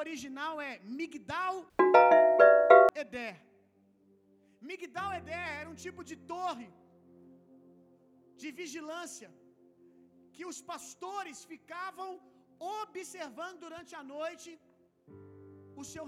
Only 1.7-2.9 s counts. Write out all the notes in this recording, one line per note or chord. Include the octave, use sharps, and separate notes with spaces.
D4 F#4
B4 D#5 F5 G#5 A#5
D#4 E5
G4 B4 D5 E5
F#4 G4 B4 E5 F5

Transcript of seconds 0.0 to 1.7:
original é Migdal